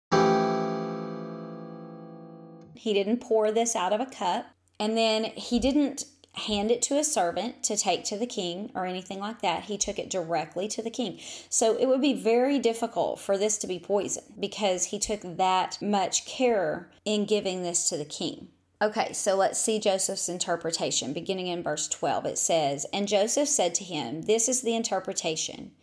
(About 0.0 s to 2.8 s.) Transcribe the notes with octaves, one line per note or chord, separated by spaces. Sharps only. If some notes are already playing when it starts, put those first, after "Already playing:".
E3 F3 A3 C#4 E4 G4